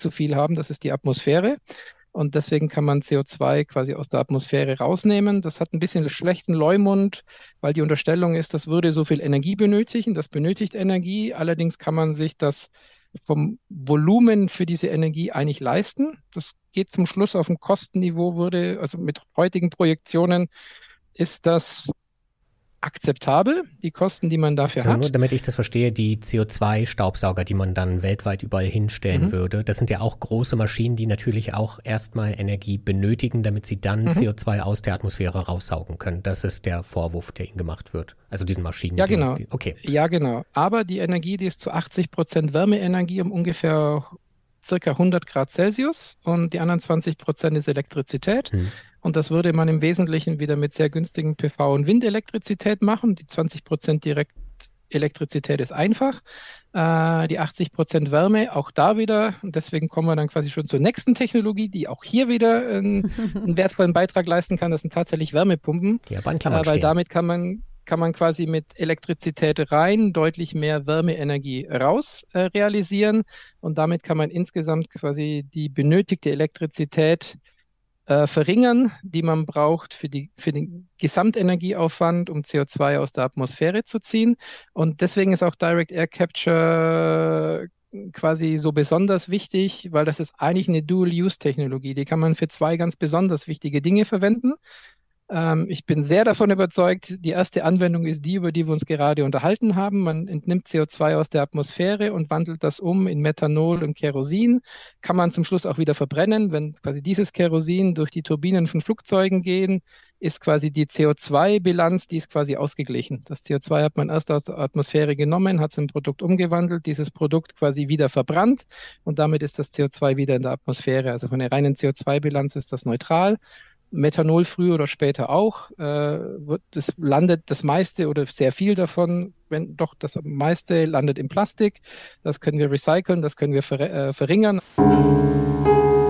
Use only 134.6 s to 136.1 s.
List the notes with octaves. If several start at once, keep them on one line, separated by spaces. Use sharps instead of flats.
D2 C#3 G#3
G#4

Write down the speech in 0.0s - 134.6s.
zu viel haben, das ist die Atmosphäre. Und deswegen kann man CO2 quasi aus der Atmosphäre rausnehmen. Das hat ein bisschen schlechten Leumund, weil die Unterstellung ist, das würde so viel Energie benötigen. Das benötigt Energie. Allerdings kann man sich das vom Volumen für diese Energie eigentlich leisten. Das geht zum Schluss auf ein Kostenniveau, würde, also mit heutigen Projektionen ist das akzeptabel, die Kosten, die man dafür also hat. Nur damit ich das verstehe, die CO2-Staubsauger, die man dann weltweit überall hinstellen mhm. würde, das sind ja auch große Maschinen, die natürlich auch erstmal Energie benötigen, damit sie dann mhm. CO2 aus der Atmosphäre raussaugen können. Das ist der Vorwurf, der ihnen gemacht wird. Also diesen Maschinen. Ja, genau. Die, okay. Ja, genau. Aber die Energie, die ist zu 80 Prozent Wärmeenergie um ungefähr circa 100 Grad Celsius und die anderen 20 Prozent ist Elektrizität. Hm. Und das würde man im Wesentlichen wieder mit sehr günstigen PV- und Windelektrizität machen. Die 20 Prozent Direktelektrizität ist einfach. Äh, die 80 Prozent Wärme, auch da wieder. Und deswegen kommen wir dann quasi schon zur nächsten Technologie, die auch hier wieder einen, einen wertvollen Beitrag leisten kann. Das sind tatsächlich Wärmepumpen. Die aber in Klammern äh, Weil stehen. damit kann man kann man quasi mit Elektrizität rein deutlich mehr Wärmeenergie raus äh, realisieren und damit kann man insgesamt quasi die benötigte Elektrizität äh, verringern, die man braucht für, die, für den Gesamtenergieaufwand, um CO2 aus der Atmosphäre zu ziehen. Und deswegen ist auch Direct Air Capture quasi so besonders wichtig, weil das ist eigentlich eine Dual-Use-Technologie. Die kann man für zwei ganz besonders wichtige Dinge verwenden. Ähm, ich bin sehr davon überzeugt, die erste Anwendung ist die, über die wir uns gerade unterhalten haben. Man entnimmt CO2 aus der Atmosphäre und wandelt das um in Methanol und Kerosin. Kann man zum Schluss auch wieder verbrennen. Wenn quasi dieses Kerosin durch die Turbinen von Flugzeugen gehen, ist quasi die CO2-Bilanz, die ist quasi ausgeglichen. Das CO2 hat man erst aus der Atmosphäre genommen, hat es in Produkt umgewandelt, dieses Produkt quasi wieder verbrannt und damit ist das CO2 wieder in der Atmosphäre. Also von der reinen CO2-Bilanz ist das neutral. Methanol früher oder später auch. Äh, das landet das meiste oder sehr viel davon, wenn doch das meiste landet im Plastik. Das können wir recyceln, das können wir äh, verringern.